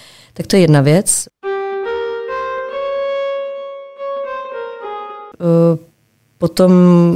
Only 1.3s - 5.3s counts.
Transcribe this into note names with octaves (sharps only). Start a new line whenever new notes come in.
G4
A#4
C5
C#5
C#5
C5
A#4
G#4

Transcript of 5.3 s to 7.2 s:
Eh, potom